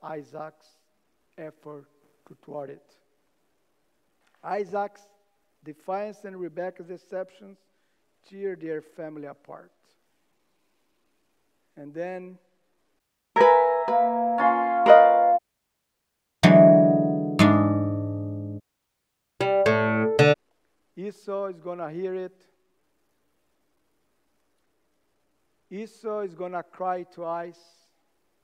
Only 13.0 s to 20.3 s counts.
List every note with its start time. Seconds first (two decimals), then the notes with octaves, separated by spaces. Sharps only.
13.36 A#4 B4 E5 G#5 A#5
13.88 A#3 B4
14.38 C#4 F4 C6
14.86 A#4 B4 D#5 F5
16.43 D3 E3 F#3 G#3
17.39 G#2 G#3 D4
19.41 G3
19.66 A2
20.19 D3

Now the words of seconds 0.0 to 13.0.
Isaac's effort to thwart it. Isaac's defiance and Rebekah's deceptions tear their family apart. And then